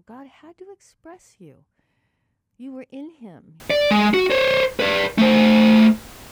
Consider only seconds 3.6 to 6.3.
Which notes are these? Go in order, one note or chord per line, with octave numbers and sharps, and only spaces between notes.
D5
G#3
F#4
C5 C#5
B4 D5
A3 C5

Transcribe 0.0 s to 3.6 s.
God had to express you. You were in him.